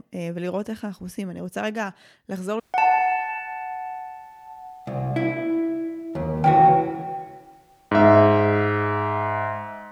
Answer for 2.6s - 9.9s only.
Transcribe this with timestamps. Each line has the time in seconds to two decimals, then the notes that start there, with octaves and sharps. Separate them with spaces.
2.74 F#5 A5
4.87 C2
5.16 E4
6.15 D#2
6.44 C#2 E3 F#4 G5
7.91 G#2 E5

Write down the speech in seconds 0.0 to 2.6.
אה, ולראות איך אנחנו עושים. אני רוצה רגע לחזור